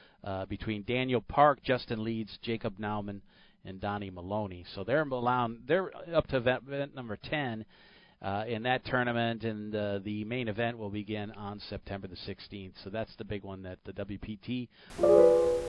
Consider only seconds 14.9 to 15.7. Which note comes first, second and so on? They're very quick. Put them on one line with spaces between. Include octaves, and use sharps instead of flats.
F4 D5 G#4 C5 B4